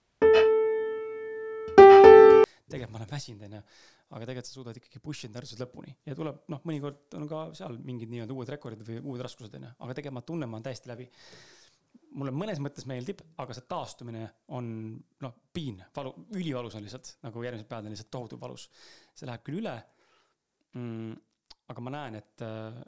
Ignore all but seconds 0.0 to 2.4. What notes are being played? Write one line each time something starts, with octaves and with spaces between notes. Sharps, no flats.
A4
G4
A4